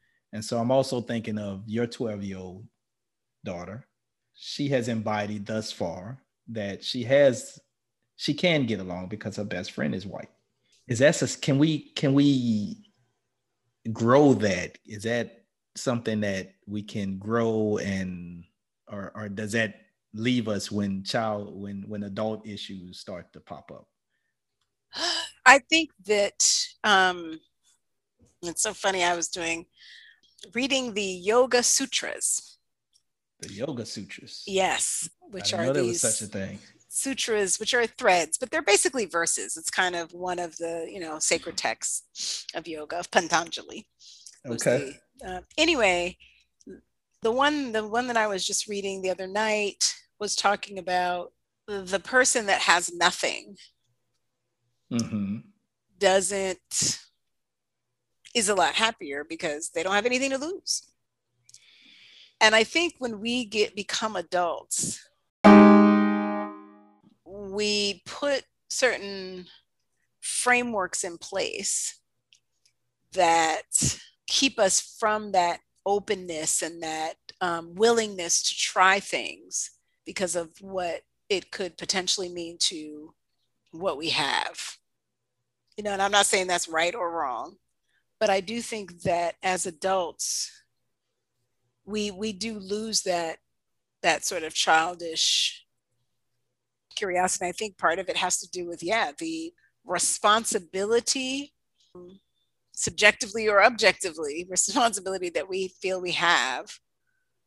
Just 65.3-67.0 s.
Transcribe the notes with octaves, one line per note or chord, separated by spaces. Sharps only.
G#3 D#4 G4